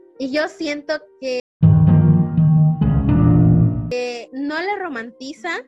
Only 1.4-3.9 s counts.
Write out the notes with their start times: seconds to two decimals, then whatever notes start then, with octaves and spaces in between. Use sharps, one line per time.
1.63 D2 G2 D#3
1.87 D#3 F3 A#3
2.37 D#3
2.81 D1 C2 C#3 G#3
3.09 E1 A1 A#2 D4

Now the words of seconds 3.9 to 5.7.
no la romantiza